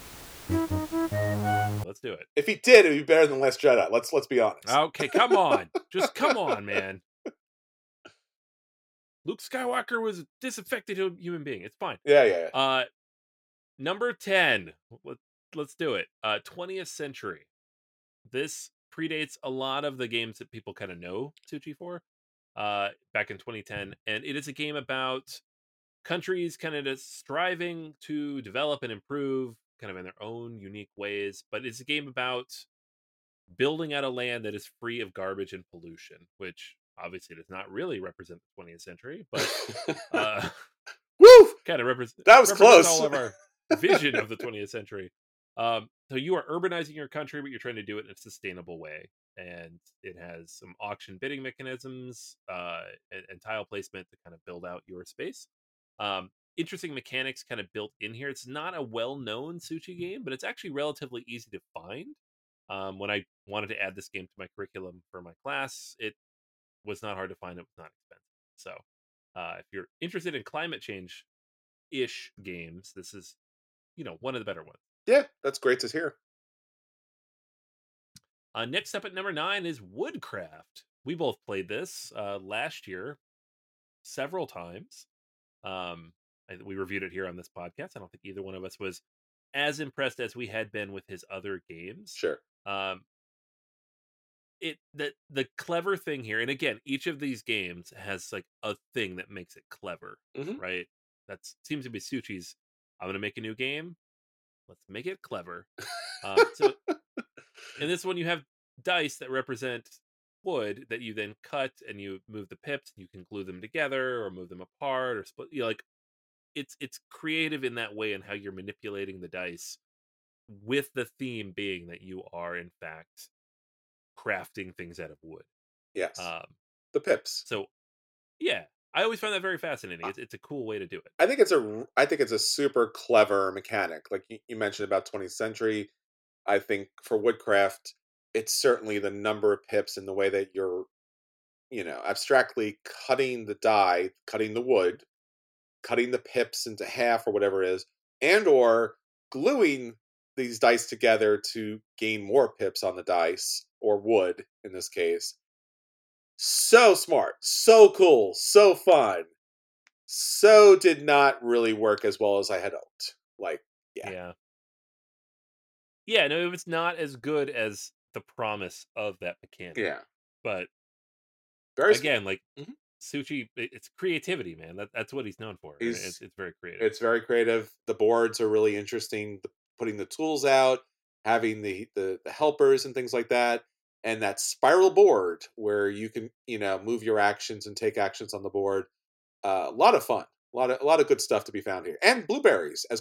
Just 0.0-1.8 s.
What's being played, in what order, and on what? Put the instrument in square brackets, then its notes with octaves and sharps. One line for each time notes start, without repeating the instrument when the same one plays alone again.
[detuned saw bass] F#2 [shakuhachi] E4
[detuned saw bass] F#2 [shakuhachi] D#4
[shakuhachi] E4
[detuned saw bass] G#2 [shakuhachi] D#5
[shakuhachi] F#5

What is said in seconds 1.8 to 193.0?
Let's do it. If he did, it'd be better than Last Jedi. Let's let's be honest. Okay, come on. Just come on, man. Luke Skywalker was a disaffected human being. It's fine. yeah, yeah, yeah. Uh number 10. Let's let's do it. Uh 20th century. This predates a lot of the games that people kind of know Suchy for. Uh back in 2010 and it is a game about countries kind of striving to develop and improve kind of in their own unique ways, but it's a game about building out a land that is free of garbage and pollution, which obviously does not really represent the 20th century, but uh, Woo! kind of represents That was close. all of our vision of the 20th century. Um, so you are urbanizing your country, but you're trying to do it in a sustainable way, and it has some auction bidding mechanisms uh, and, and tile placement to kind of build out your space. Um, interesting mechanics kind of built in here. It's not a well-known Suchy game, but it's actually relatively easy to find. Um, when I wanted to add this game to my curriculum for my class, it was not hard to find. It was not expensive. So, uh, if you're interested in climate change ish games, this is, you know, one of the better ones. Yeah, that's great to hear. Uh, next up at number nine is Woodcraft. We both played this uh, last year several times. Um, I, we reviewed it here on this podcast. I don't think either one of us was as impressed as we had been with his other games. Sure. um it the the clever thing here and again each of these games has like a thing that makes it clever Mhm. right that seems to be Suchy's i'm gonna make a new game let's make it clever uh, so in this one you have dice that represent wood that you then cut and you move the pips and you can glue them together or move them apart or split you know, like it's it's creative in that way and how you're manipulating the dice with the theme being that you are in fact crafting things out of wood Yes. um the pips. so yeah i always find that very fascinating it's, it's a cool way to do it I think it's a I think it's a super clever mechanic. Like you, you mentioned about 20th century, I think for woodcraft, it's certainly the number of pips and the way that you're, you know, abstractly cutting the die, cutting the wood, cutting the pips into half or whatever it is, and or gluing these dice together to gain more pips on the dice or wood in this case. So smart, so cool, so fun so did not really work as well as I had hoped. Like, Yeah. yeah yeah no it was not as good as the promise of that mechanic yeah, but very again like Mhm. Suchy it's creativity man that, that's what he's known for He's- it's, it's very creative It's very creative. The boards are really interesting. The, putting the tools out, having the, the the helpers and things like that, and that spiral board where you can you know move your actions and take actions on the board. Uh, a lot of fun. A lot of a lot of good stuff to be found here, and blueberries as